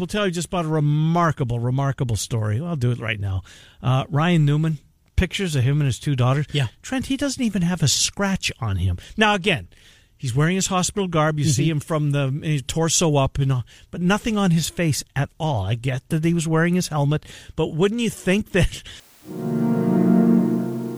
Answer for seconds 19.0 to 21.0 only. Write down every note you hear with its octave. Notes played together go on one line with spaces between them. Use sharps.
C3 D#3 F3 F#3 A3 A#3